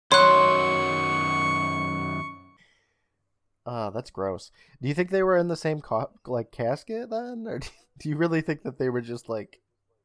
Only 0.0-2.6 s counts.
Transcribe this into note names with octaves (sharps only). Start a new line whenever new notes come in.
F#2 D#3 F#3 C#5 C6 C#6 F#6